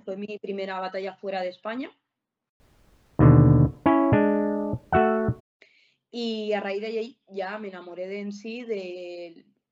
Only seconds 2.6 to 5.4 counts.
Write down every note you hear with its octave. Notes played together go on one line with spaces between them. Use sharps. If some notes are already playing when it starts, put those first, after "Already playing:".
D#2 B2 D3
C#4 E4 C#5 G#5
G#3 D4
A3 F#4 E5 F#5